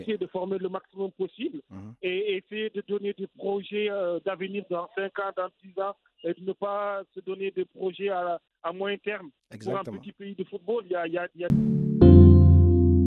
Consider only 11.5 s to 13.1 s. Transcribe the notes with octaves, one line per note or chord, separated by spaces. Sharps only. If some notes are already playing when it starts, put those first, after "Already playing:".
Already playing: D3 F#3 A3
F2 D3 G3 C4 F4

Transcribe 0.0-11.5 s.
Essayer de former le maximum possible Mhm. et essayer de donner des projets euh, d'avenir dans 5 ans, dans 6 ans, et de ne pas se donner des projets à, à moyen terme. Exactement. Pour un petit pays de football, il y a, il y a, il y a